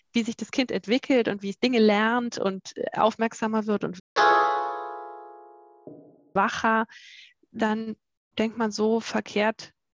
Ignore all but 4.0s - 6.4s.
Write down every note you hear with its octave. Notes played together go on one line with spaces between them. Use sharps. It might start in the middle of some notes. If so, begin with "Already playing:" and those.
E4 F4 G#4 A4 B4 C#5